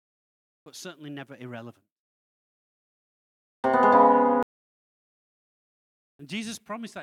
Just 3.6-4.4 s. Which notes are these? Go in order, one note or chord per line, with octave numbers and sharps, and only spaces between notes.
C3
B3
G#3
C#3